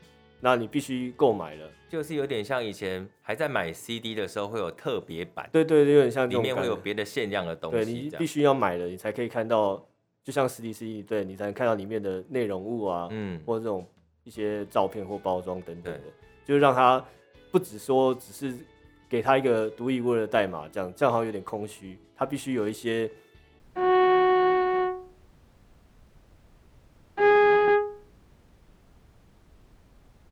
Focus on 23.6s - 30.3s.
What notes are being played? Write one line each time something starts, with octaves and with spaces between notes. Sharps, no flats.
F#4
G#4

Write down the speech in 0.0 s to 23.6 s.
那你必须购买了。就是有点像以前还在买 CD 的时候会有特别版，对对，有点像里面会有别的限量的东西。对，你必须要买了，你才可以看到，就像实体 CD，对你才能看到里面的内容物啊，嗯，或者这种 一些照片或包装等等的，就是让他不只说只是给他一个独一无二的代码，这样这样好像有点空虚，他必须有一些